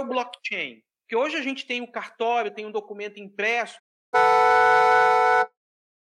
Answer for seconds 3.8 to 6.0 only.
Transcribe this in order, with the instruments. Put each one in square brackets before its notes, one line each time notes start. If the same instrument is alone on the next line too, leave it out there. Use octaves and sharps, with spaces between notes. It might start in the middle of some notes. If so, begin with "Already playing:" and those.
[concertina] A4 B4 F#5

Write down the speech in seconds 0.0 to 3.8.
o blockchain. Porque hoje a gente tem o cartório, tem um documento impresso,